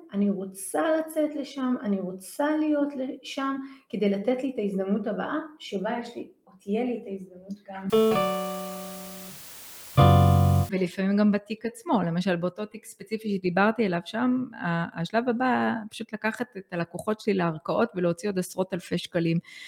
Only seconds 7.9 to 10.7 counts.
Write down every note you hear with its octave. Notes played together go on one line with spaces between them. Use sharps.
A3
F#3 D5
F#2 C#3 B3 F4 D5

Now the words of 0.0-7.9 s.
אני רוצה לצאת לשם, אני רוצה להיות שם, כדי לתת לי את ההזדמנות הבאה, שבה יש לי, או תהיה לי את ההזדמנות גם.